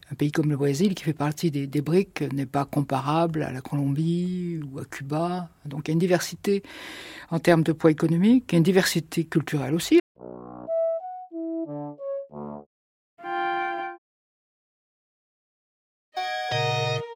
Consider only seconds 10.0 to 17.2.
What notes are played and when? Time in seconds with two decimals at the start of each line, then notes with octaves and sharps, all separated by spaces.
10.18 B1
10.67 E5
11.00 F#5
11.33 E4
11.67 D3
11.99 C#5
12.32 D2
13.23 F4 G5
16.17 D#5 F#5 G#6 D7
16.52 A#2 C#3 A#4 D#5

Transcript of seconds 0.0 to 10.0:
Un pays comme le Brésil, qui fait partie des, des BRIC, n'est pas comparable à la Colombie ou à Cuba. Donc il y a une diversité en termes de poids économique, il une diversité culturelle aussi.